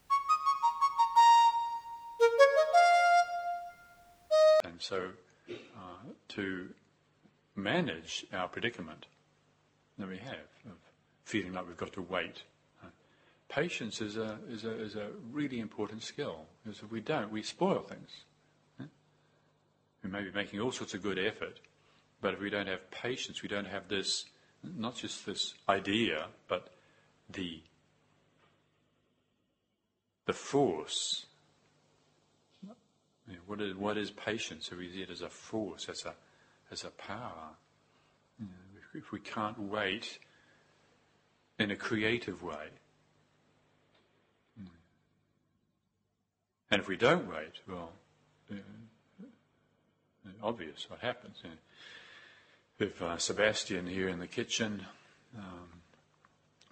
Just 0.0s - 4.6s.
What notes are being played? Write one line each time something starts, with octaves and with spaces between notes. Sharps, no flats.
C#6
D#6
C#6
A#5
C#6
A#5
A#5
A#4
C#5
D#5
F5
D#5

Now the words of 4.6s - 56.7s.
And so, uh, to manage our predicament that we have of feeling like we've got to wait patience is a, is a, is a really important skill. Because if we don't, we spoil things. We may be making all sorts of good effort, but if we don't have patience, we don't have this, not just this idea, but the, the force. You know, what, is, what is patience? So we see it as a force, as a, as a power. You know, if, if we can't wait in a creative way, And if we don't wait, well, uh, obvious what happens. If uh, Sebastian here in the kitchen um,